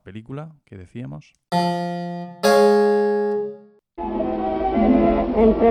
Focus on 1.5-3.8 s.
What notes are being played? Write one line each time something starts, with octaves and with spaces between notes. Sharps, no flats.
F3
G#3 C#5 F5 G#5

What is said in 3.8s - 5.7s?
Entre